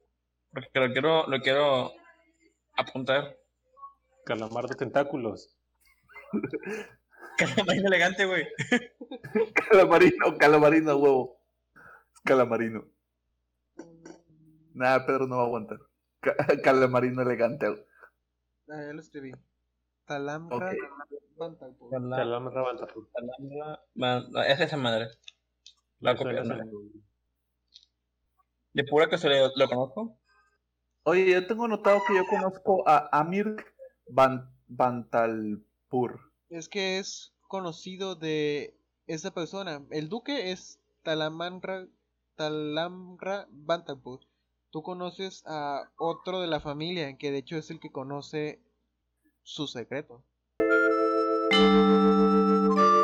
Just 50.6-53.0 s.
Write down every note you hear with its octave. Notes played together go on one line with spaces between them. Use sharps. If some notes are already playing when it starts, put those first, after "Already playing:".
Already playing: E4 A4 C5 E5
F6
E6
G3 D4 A4 E6
C6
F4 A4 D5 D6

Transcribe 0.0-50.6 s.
Porque lo quiero, lo quiero apuntar. Calamar de tentáculos. Calamarino elegante, güey. Calamarino, calamarino, huevo. Calamarino. Nada, Pedro no va a aguantar. Ca- calamarino elegante. Ah, ya lo escribí. Talamandra Ok. Bantalpool. Calamar Rabantapur. Calamara- va- Es esa madre. La copia. De pura casualidad lo conozco. Oye, yo tengo notado que yo conozco a Amir Ban Bantalpur. Es que es conocido de esa persona. El duque es Talamanra, Talamra Bantampour. Tú conoces a otro de la familia, que de hecho es el que conoce su secreto.